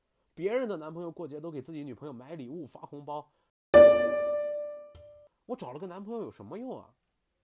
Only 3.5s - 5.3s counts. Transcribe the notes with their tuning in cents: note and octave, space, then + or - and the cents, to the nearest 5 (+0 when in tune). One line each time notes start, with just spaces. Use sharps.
D5 +10